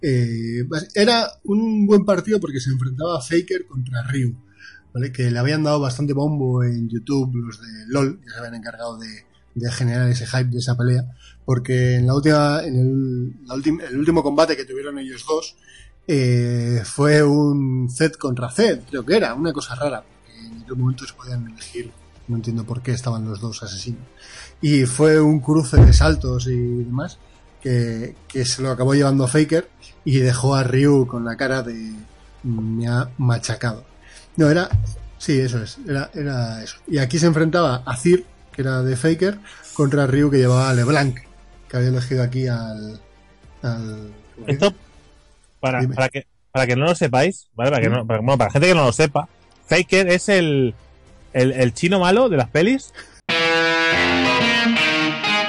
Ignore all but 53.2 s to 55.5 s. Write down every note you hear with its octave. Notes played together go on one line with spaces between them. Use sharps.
E3
F2
B4 D#5
A#3
D#3
G#3 G#4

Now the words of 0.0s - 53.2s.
Eh, era un buen partido porque se enfrentaba a Faker contra Ryu, ¿vale? Que le habían dado bastante bombo en YouTube los de LOL, que se habían encargado de, de generar ese hype de esa pelea, porque en la última, en el, la el último combate que tuvieron ellos dos, eh, fue un Z contra Z, creo que era, una cosa rara, porque en aquel momento se podían elegir, no entiendo por qué estaban los dos asesinos. Y fue un cruce de saltos y demás, que, que se lo acabó llevando Faker y dejó a Ryu con la cara de me ha machacado. No, era, sí, eso es, era, era eso. Y aquí se enfrentaba a Zir, que era de Faker, contra Ryu que llevaba a LeBlanc, que había elegido aquí al, al. Esto, para, para, que, para que no lo sepáis, ¿vale? Para, que no, para, bueno, para gente que no lo sepa, Faker es el, el, el chino malo de las pelis,